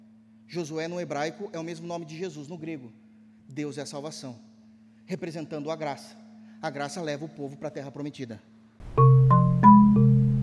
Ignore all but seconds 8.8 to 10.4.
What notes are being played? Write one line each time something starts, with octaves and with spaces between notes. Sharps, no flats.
C3 C#6
F3 C6
G#3 B5
C3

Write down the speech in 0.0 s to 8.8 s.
Josué no hebraico é o mesmo nome de Jesus no grego. Deus é a salvação, representando a graça. A graça leva o povo para a terra prometida.